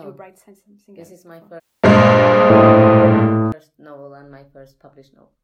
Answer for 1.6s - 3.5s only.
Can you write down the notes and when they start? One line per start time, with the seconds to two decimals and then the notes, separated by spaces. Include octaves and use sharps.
1.84 G2 A#2 G#3 C5 D#5
2.50 A2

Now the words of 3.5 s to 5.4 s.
first novel and my first published novel.